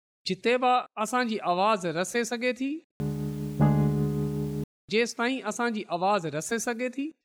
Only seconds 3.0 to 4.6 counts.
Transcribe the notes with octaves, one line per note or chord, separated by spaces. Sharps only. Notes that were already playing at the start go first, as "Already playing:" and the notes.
Already playing: D2 D3 G#3 D4 G#4
D2 D3 G#3 D4 G#4